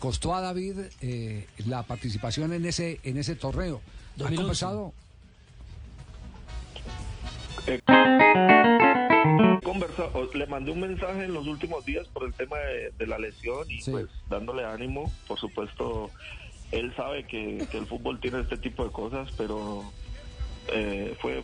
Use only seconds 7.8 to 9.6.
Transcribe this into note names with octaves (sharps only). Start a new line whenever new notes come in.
C4 D#4 G#4 C5
C4
D#4 G#4
F#3
A3 D4 F#4
A#3
C#4 F4 A4
B3
E4 A4
D#3
F#3 A3